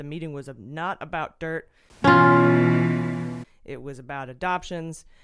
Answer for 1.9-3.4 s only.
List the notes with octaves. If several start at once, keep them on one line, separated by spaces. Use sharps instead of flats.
B2 E3 C#4 F4